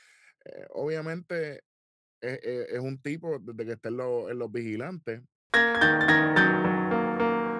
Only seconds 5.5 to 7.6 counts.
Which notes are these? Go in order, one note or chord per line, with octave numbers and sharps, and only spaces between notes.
A#3 G#6 A#6
G#6
D#3 G6 A6
A6
D#3 G#6 A#6
F#3 G6 A6
F#3
A#3
A#3